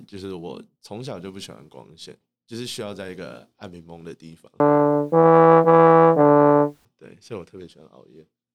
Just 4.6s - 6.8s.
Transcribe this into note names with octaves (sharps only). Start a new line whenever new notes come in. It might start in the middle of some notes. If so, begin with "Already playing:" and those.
Already playing: D3
E3
E3
D3